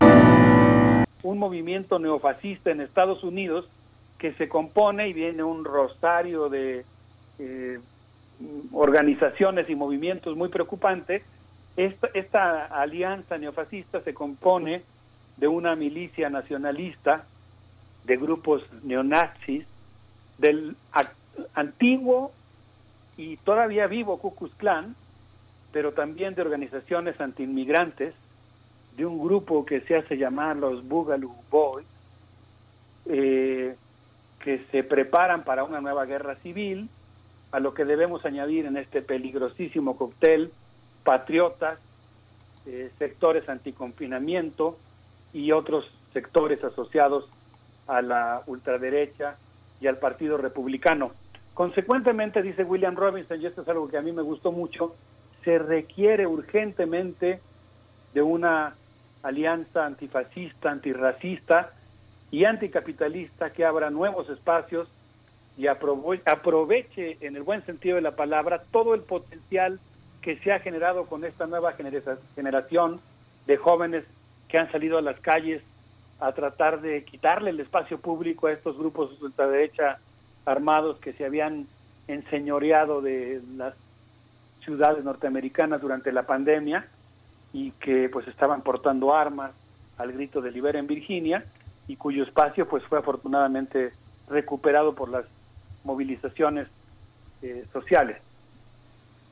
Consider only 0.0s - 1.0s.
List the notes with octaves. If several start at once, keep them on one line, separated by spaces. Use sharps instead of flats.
B1 A2 E3 B3 D4 D5